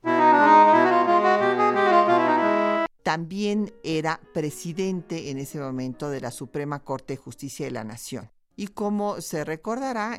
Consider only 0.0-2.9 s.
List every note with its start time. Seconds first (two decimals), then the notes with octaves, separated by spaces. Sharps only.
0.05 B2 E4
0.18 D#4
0.32 D4
0.39 G#3
0.45 D#4
0.66 D#4
0.72 B2 E4
0.83 F#4
0.90 F4
1.06 G#3 F4
1.23 F#4
1.40 B2 G4
1.58 G#4
1.74 G#3 G4
1.86 F#4
1.91 F4
2.08 B2 F4
2.17 E4
2.27 D#4
2.36 E4
2.42 G#3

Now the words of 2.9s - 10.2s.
también era presidente en ese momento de la Suprema Corte de Justicia de la Nación. Y como se recordará,